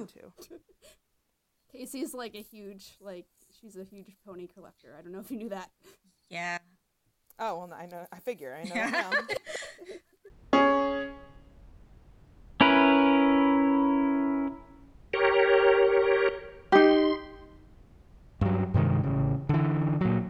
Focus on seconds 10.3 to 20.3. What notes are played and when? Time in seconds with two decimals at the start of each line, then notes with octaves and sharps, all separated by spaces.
10.53 C#4 G#4
12.61 C#4 E4 A#4 B4
15.13 G4 A#4 C#5
16.72 D#4 G4 C6
18.41 G2 F#3
18.74 G2 C3 D#3 G#3
19.04 A1 C#3
19.49 D3 E3
20.01 A#2 F#3